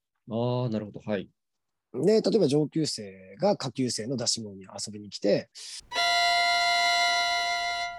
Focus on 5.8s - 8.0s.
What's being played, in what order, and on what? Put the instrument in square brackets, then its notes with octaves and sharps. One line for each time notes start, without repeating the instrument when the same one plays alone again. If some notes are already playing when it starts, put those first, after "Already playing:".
[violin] F5 B5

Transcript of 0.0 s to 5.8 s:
ああ、なるほど。はい。で、例えば上級生が下級生の出し物に遊びに来て、